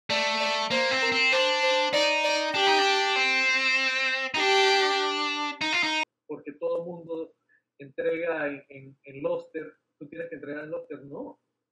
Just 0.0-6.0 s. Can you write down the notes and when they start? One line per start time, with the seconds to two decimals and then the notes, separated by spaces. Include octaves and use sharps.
0.10 A3 D5
0.40 D5
0.71 A#3 C5
0.91 C4
1.02 A#4
1.12 C4
1.32 D4 C5
1.63 C5
1.93 D#4 D5
2.24 D5
2.55 D4 G4
2.67 D#4
2.79 D4
3.16 C4
4.34 D#4
4.39 D4 G4
5.61 D#4
5.73 F4
5.83 D#4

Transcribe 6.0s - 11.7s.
porque todo el mundo entrega en, en, en Loster, tú tienes que entregar en Loster, no.